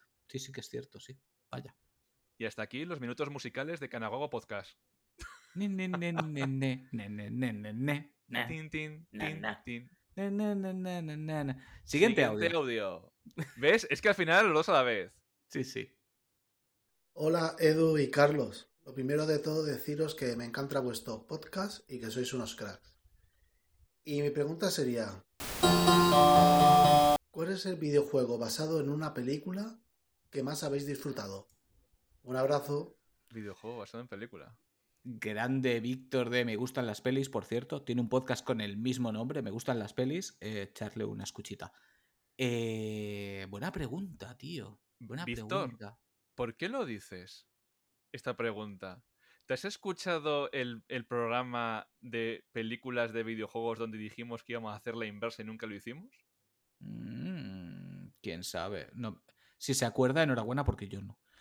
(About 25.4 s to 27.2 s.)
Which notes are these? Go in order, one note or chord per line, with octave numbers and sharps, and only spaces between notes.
F2 F4
F3 F4
D3
F2
D3
D3